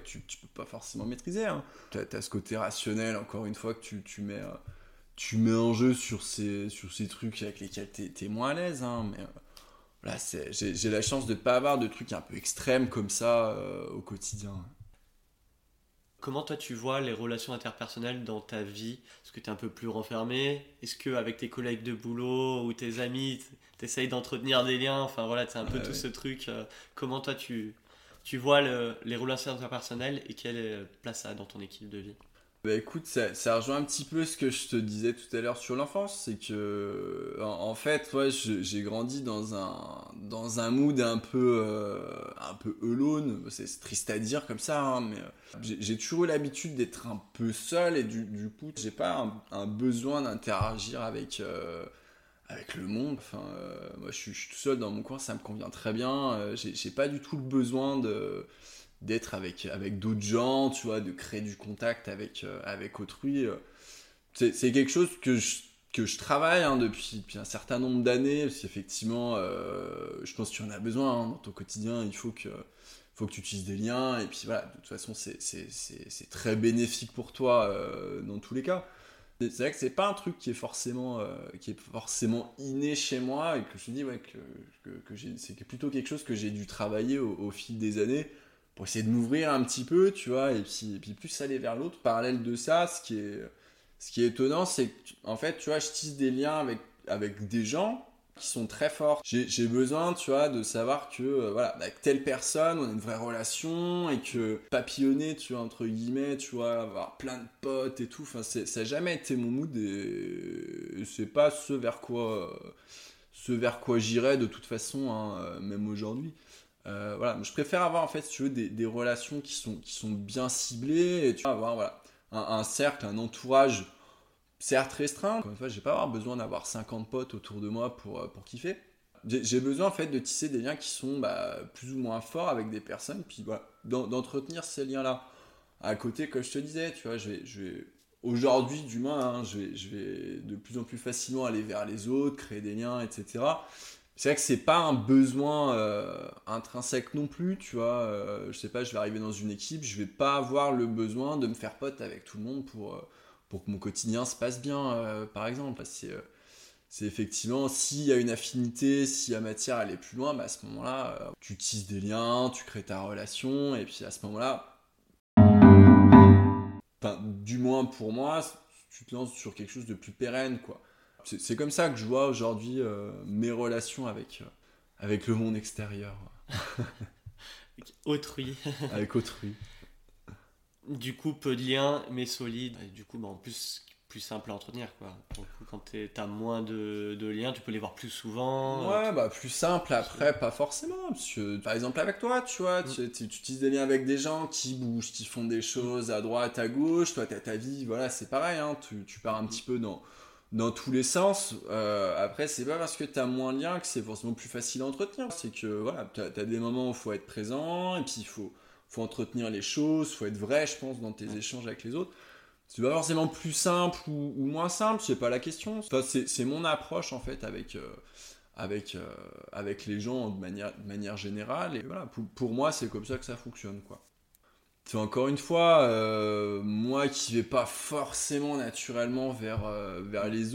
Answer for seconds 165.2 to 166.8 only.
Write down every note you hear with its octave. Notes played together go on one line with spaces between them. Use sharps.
G#2
G2
G2
G2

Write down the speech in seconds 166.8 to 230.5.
du moins pour moi, tu te lances sur quelque chose de plus pérenne, quoi. C'est, comme ça que je vois aujourd'hui mes relations avec, avec le monde extérieur, Autrui. avec autrui. Du coup, peu de liens, mais solides. Et du coup, bah, en plus, plus simple à entretenir. Quoi. Pour le coup, quand t'as moins de, de liens, tu peux les voir plus souvent. Ouais, bah plus simple après, pas forcément. Parce que, par exemple, avec toi, tu vois, tu, tu, utilises des liens avec des gens qui bougent, qui font des choses à droite, à gauche. Toi, t'as ta vie, voilà, c'est pareil, hein, tu, tu pars un petit peu dans, dans tous les sens. Euh, après, c'est pas parce que t'as moins de liens que c'est forcément plus facile à entretenir. C'est que, voilà, t'as as des moments où il faut être présent, et puis il faut, faut entretenir les choses, faut être vrai, je pense, dans tes échanges avec les autres. C'est pas forcément plus simple ou, moins simple, c'est pas la question. Enfin, c'est mon approche en fait avec, euh, avec, euh, avec les gens de manière, de manière générale. Et voilà, pour, pour moi, c'est comme ça que ça fonctionne. quoi. C'est encore une fois, euh, moi qui vais pas forcément naturellement vers, euh, vers les